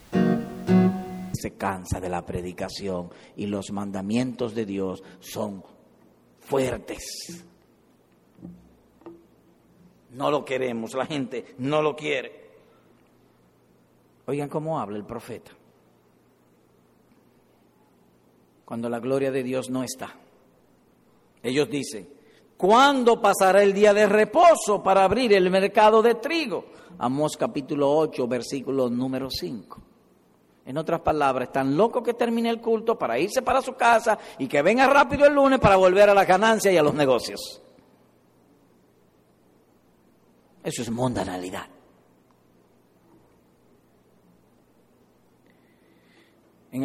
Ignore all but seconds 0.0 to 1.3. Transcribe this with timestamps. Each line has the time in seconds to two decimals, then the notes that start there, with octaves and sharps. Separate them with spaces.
0.12 E2 C#3 F#3 A#3 D#4
0.67 A2 F#3 B3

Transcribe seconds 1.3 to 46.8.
se cansa de la predicación y los mandamientos de Dios son fuertes no lo queremos, la gente no lo quiere. Oigan cómo habla el profeta. Cuando la gloria de Dios no está. Ellos dicen, ¿cuándo pasará el día de reposo para abrir el mercado de trigo? Amós capítulo 8, versículo número 5. En otras palabras, están locos que termine el culto para irse para su casa y que venga rápido el lunes para volver a la ganancia y a los negocios. Eso es mundanalidad. En